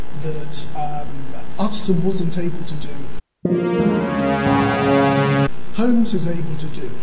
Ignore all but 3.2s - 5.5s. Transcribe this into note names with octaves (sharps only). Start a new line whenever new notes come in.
F3 A#3
D2 C#3 G#3
D1 C#2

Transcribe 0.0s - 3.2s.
that um, Utterson wasn't able to do,